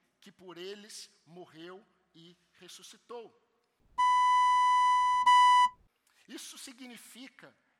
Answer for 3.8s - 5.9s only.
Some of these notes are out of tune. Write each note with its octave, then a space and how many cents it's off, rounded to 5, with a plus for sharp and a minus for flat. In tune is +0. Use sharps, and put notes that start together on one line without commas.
B5 +15
B5 +10